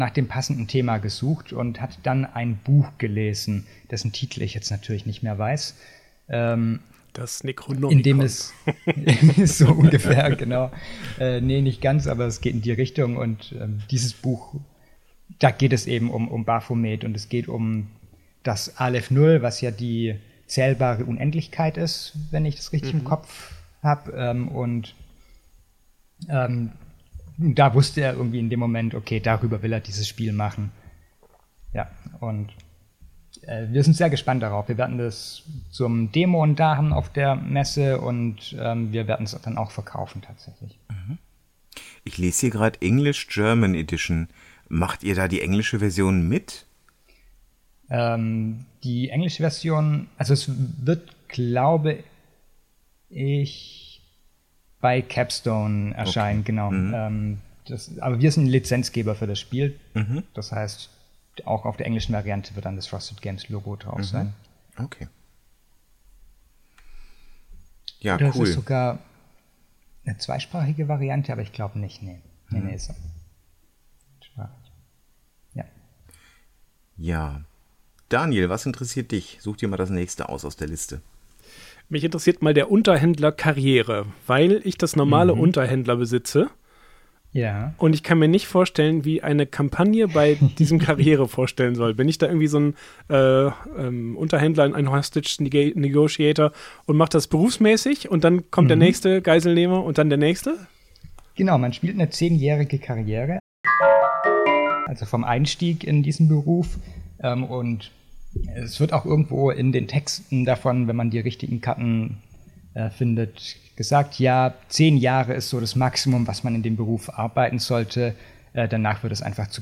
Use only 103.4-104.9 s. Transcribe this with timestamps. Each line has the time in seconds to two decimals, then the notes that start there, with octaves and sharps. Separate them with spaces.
103.65 C6 D6 G#6 A#6 B6
103.80 C#5 E5 A5 A#5 F6
104.02 F5 D6 E6
104.24 F4 G#4 D#5 F5 D6 A#6
104.46 D4 D5 B5 C7 D7 F7
104.66 E6 F6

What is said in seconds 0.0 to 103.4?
nach dem passenden Thema gesucht und hat dann ein Buch gelesen, dessen Titel ich jetzt natürlich nicht mehr weiß. Ähm, das Necronomicon. In dem es so ungefähr, genau. Äh, nee, nicht ganz, aber es geht in die Richtung und ähm, dieses Buch da geht es eben um, um Baphomet und es geht um das Aleph Null, was ja die zählbare Unendlichkeit ist, wenn ich das richtig mhm. im Kopf habe. Ähm, und ähm, da wusste er irgendwie in dem Moment, okay, darüber will er dieses Spiel machen. Ja, und äh, wir sind sehr gespannt darauf. Wir werden das zum Demo und da haben auf der Messe und ähm, wir werden es dann auch verkaufen tatsächlich. Mhm. Ich lese hier gerade English German Edition. Macht ihr da die englische Version mit? Ähm, die englische Version, also es wird, glaube ich, bei Capstone erscheinen, okay. genau. Mhm. Ähm, das, aber wir sind Lizenzgeber für das Spiel. Mhm. Das heißt, auch auf der englischen Variante wird dann das Frosted Games Logo drauf mhm. sein. Okay. Ja, Oder cool. Das ist sogar eine zweisprachige Variante, aber ich glaube nicht. Nee. Nee, mhm. nee, ist Ja. Daniel, was interessiert dich? Such dir mal das nächste aus aus der Liste. Mich interessiert mal der Unterhändler Karriere, weil ich das normale mhm. Unterhändler besitze. Ja. Und ich kann mir nicht vorstellen, wie eine Kampagne bei diesem Karriere vorstellen soll. Bin ich da irgendwie so ein äh, ähm, Unterhändler, ein Hostage Negotiator und macht das berufsmäßig und dann kommt mhm. der nächste Geiselnehmer und dann der nächste? Genau, man spielt eine zehnjährige Karriere,